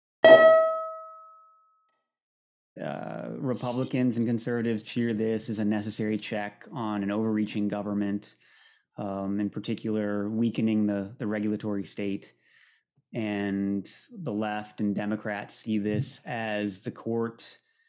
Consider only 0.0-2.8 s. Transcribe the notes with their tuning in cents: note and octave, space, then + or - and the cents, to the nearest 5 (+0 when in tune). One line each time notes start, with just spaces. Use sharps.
E5 -40